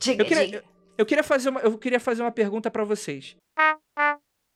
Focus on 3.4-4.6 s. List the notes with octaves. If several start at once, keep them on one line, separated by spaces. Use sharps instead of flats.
D#4
D4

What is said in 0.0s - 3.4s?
Diga, eu queria, diga. Eu queria fazer uma, eu queria fazer uma pergunta para vocês.